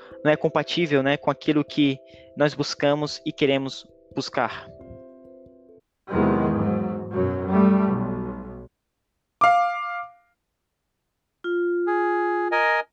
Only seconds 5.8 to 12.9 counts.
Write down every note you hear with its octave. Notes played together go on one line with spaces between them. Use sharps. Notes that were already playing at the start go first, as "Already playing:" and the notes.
E2 C3 D#3 F#3 G#3
G#2 F#3
F#2 B2 F#3
G3 A3
B1
F5 D6
F4
G#4
A#4 D#5 G#5